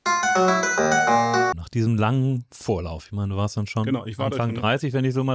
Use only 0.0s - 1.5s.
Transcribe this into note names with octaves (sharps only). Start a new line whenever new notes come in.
F4
F#5
F#3
E4
B4
D#2
F#5
A#2
F#4